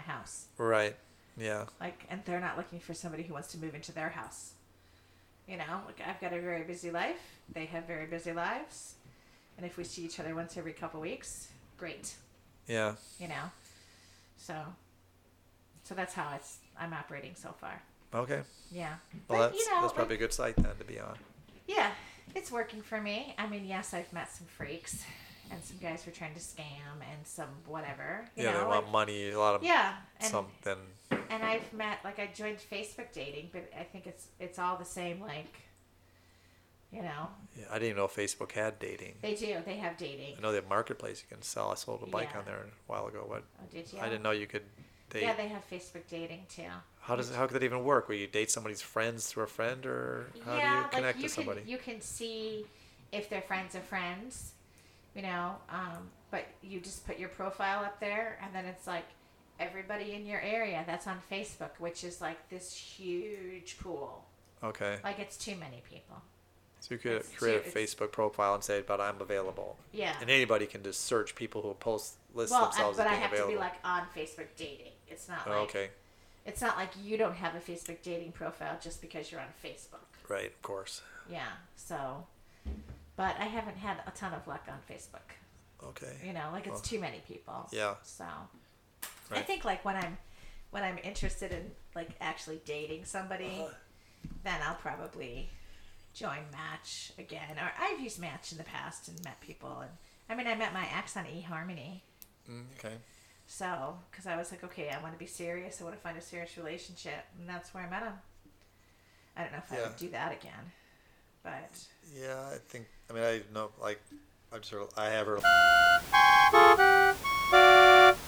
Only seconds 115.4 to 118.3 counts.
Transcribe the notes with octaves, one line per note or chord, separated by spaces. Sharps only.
F5 F#6
G5 G#5 C6 C#6
F4 G#4 A4 C#6
G4 F#5
C#6
F#4 D5 F5 D6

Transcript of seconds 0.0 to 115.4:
house Right. Yeah. like and they're not looking for somebody who wants to move into their house you know like i've got a very busy life they have very busy lives and if we see each other once every couple weeks great Yeah. you know so so that's how it's i'm operating so far Okay. yeah Well, But, that's you know, that's probably a good site then to be on. Yeah, it's working for me. I mean, yes, I've met some freaks and some guys who are trying to scam and some whatever. You yeah, know, they want like- money. A lot of Yeah, and something. and I've met like I joined Facebook dating, but I think it's it's all the same. Like, you know, Yeah, I didn't even know Facebook had dating. they do. They have dating. I know they have marketplace you can sell. I sold a bike Yeah. on there a while ago. What? Oh, did you? I didn't know you could date. Yeah, they have Facebook dating too. how does how could that even work? Where you date somebody's friends through a friend, or how yeah, do you connect like you to somebody? can you can see if they're friends of friends, you know. Um, but you just put your profile up there, and then it's like everybody in your area that's on Facebook, which is like this huge pool. okay. Like it's too many people. So you could It's create too- a Facebook profile and say, "But I'm available." Yeah. And anybody can just search people who post list well, themselves but as I have available. to be like on Facebook dating. It's not Oh, like okay. it's not like you don't have a Facebook dating profile just because you're on Facebook. Right. Of course. Yeah. So, but I haven't had a ton of luck on Facebook. Okay. You know, like it's Well, too many people. Yeah. So, I think like when I'm when I'm interested in like actually dating somebody, Uh-huh. then I'll probably join Match again. Or I've used Match in the past and met people. And I mean, I met my ex on eHarmony. Mm, okay. So, because I was like, okay, I want to be serious. I want to find a serious relationship, and that's where I met him. I don't know if I would do that again, but Yeah, I think. I mean, I know. Like, I'm sure I have heard